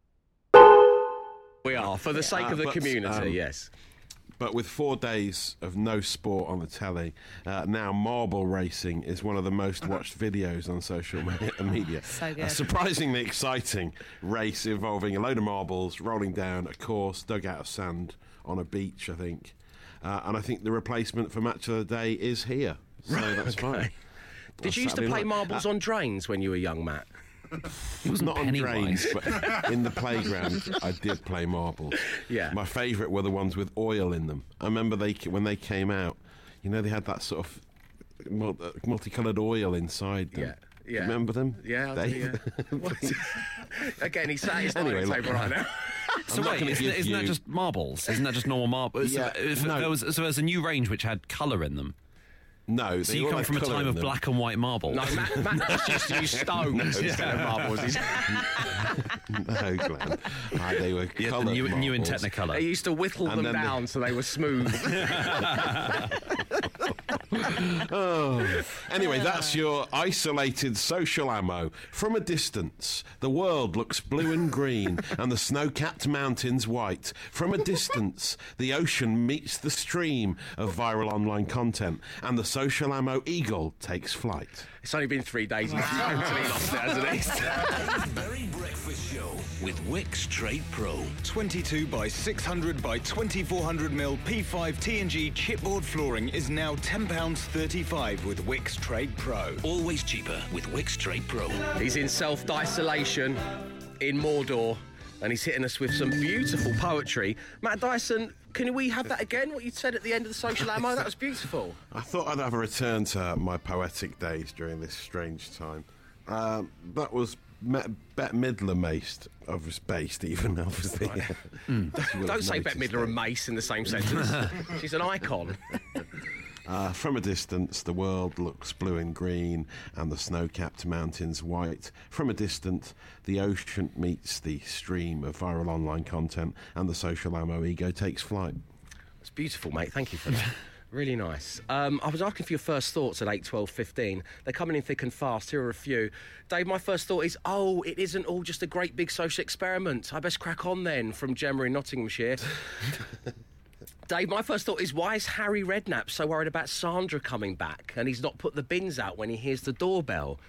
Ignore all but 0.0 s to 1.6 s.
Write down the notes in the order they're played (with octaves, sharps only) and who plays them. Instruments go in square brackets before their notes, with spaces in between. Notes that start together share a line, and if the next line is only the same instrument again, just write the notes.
[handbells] G#4 B4 G#5 A5 C6